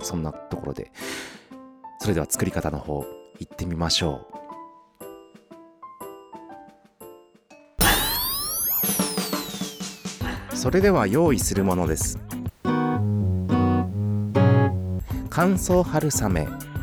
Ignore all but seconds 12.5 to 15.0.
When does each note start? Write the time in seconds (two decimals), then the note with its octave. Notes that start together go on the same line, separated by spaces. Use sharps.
12.65 D#3 B3 F#4
12.92 G#2
13.21 F#2
13.49 F#2 D#3 B3 F#4
13.92 G#2
14.34 G#2 B2 F#3 C#4 G#4
14.63 F#2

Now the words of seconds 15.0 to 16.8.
乾燥春雨。